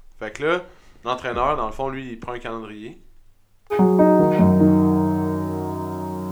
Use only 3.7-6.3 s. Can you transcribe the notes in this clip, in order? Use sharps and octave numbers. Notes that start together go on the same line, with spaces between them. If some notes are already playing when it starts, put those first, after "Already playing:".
Already playing: G#4
F#3
D#4
D#3
F#2
D#3